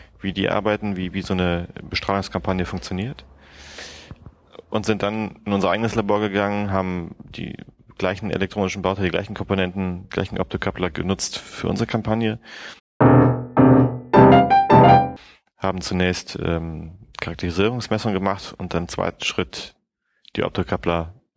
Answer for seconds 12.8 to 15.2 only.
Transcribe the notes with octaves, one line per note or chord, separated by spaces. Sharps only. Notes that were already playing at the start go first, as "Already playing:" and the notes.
E1 D2 C3
E1 D2 C3
F1 E2 C3 G3 A5
F5
G5
F1 E2 C3 G3 A5
F5
G5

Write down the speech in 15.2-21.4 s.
haben zunächst ähm, Charakterisierungsmessung gemacht und dann zweiten Schritt die Optokoppler